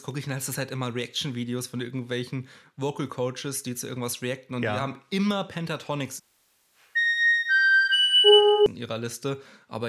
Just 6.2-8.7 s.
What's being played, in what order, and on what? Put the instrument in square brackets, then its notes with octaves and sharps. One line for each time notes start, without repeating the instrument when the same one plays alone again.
[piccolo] A#6
G6
F#7
[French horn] G#4